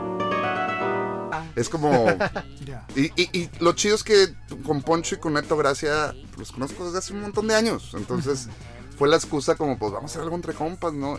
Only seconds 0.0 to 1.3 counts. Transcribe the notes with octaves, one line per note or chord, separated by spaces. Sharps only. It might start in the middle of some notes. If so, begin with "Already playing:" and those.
Already playing: A2 F#3 A#3 D4
D5
C#5 D#5
E5 F#5
E5 F#5
E5 F#5
A#2 G3 B3 D#4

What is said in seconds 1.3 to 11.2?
es como y, y- y lo chido es que con Poncho y con Neto Gracia los conozco desde hace un montón de años. Entonces fue la excusa como, pues vamos a hacer algo entre compas, ¿no?